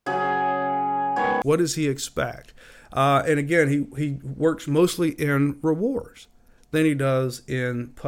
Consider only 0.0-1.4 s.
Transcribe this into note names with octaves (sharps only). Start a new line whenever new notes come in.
C#3 F#3 C#4 G#4
D#3 G#3 B3 C#5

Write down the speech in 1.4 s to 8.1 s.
What does he expect? Uh, and again, he he works mostly in rewards than he does in